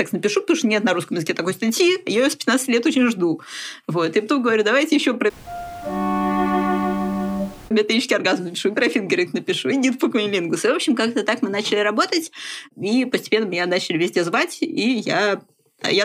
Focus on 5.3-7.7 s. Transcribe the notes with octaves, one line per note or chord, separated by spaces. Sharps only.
F5
G3 D4 F#4